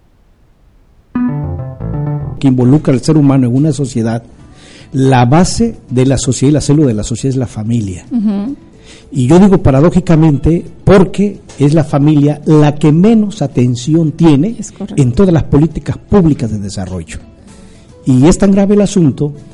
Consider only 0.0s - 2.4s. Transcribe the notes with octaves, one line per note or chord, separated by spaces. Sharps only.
B3
D3
F2
C3
A1
D3
D3
E1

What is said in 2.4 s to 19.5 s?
que involucra al ser humano en una sociedad, la base de la sociedad y la célula de la sociedad es la familia. Y yo digo paradójicamente porque es la familia la que menos atención tiene en todas las políticas públicas de desarrollo. Y es tan grave el asunto